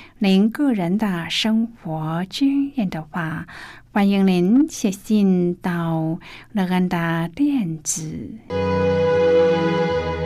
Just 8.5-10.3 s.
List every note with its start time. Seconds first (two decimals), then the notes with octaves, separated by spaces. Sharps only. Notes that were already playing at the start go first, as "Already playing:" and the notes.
Already playing: F#2 D#3 G#4 B4
9.16 F#2 E3
9.92 E2 D#3